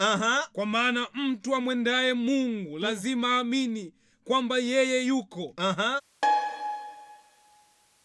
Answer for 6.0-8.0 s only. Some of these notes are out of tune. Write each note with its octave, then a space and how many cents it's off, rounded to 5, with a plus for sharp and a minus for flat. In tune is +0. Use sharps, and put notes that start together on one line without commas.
G#5 +15